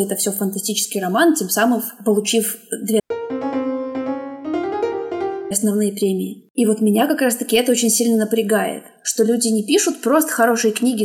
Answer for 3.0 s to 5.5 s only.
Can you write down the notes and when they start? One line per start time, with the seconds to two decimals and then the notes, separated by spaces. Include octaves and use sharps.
3.10 A#4
3.30 C4
3.41 C#4
3.53 C4
3.95 C4
4.06 C#4
4.45 D#4
4.54 F4
4.63 G4
4.72 G#4
4.82 A#4
4.92 G4
5.12 F4
5.20 G4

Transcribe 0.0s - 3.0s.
это все в фантастический роман, тем самым получив две